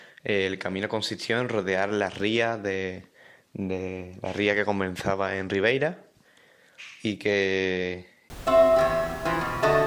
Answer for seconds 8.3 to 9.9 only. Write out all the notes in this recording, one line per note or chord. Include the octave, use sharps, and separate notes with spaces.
C4 F#4 E5
E2 C3 G4
E3 F3
B2
D3 F#4 A4 D#5 E5 A5